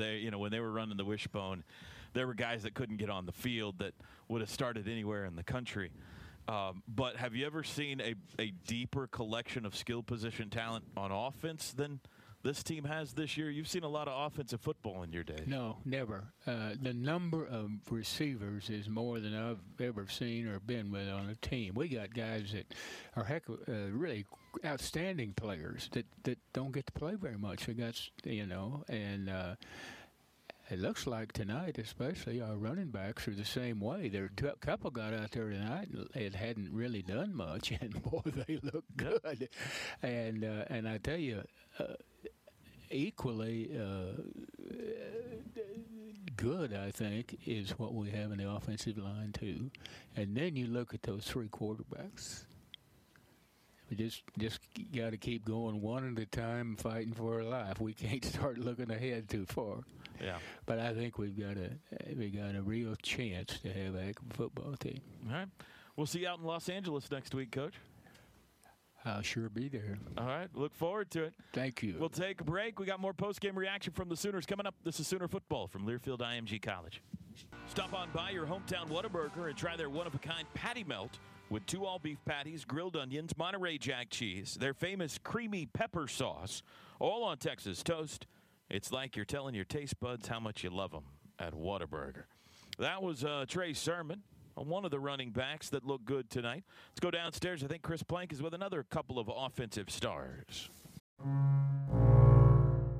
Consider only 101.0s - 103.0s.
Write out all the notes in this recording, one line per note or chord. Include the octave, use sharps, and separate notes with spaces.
C#3
A#1 C#3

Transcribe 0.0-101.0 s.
They, you know, when they were running the wishbone, there were guys that couldn't get on the field that would have started anywhere in the country. Um, but have you ever seen a, a deeper collection of skill position talent on offense than– this team has this year? You've seen a lot of offensive football in your day. No, never. Uh, the number of receivers is more than I've ever seen or been with on a team. We got guys that are heck, uh, really outstanding players that, that don't get to play very much. We got, you know, and. Uh, it looks like tonight, especially our running backs are the same way. There a couple got out there tonight and it hadn't really done much, and boy, they look good. And uh, and I tell you, equally uh, good, I think, is what we have in the offensive line too. And then you look at those three quarterbacks. We just just got to keep going one at a time, fighting for our life. We can't start looking ahead too far. Yeah. But I think we've got a we got a real chance to have a football team. All right. We'll see you out in Los Angeles next week, Coach. I'll sure be there. All right. Look forward to it. Thank you. We'll take a break. We got more post-game reaction from the Sooners coming up. This is Sooner Football from Learfield IMG College. Stop on by your hometown Whataburger and try their one-of-a-kind patty melt with two all-beef patties, grilled onions, Monterey Jack cheese, their famous creamy pepper sauce, all on Texas toast. It's like you're telling your taste buds how much you love them at Whataburger. That was uh, Trey Sermon one of the running backs that looked good tonight. Let's go downstairs. I think Chris Plank is with another couple of offensive stars.